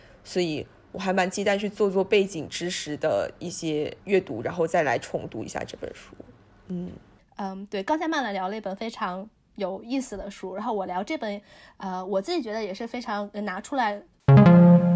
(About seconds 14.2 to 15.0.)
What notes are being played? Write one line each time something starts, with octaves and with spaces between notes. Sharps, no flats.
C#3
G#3
F3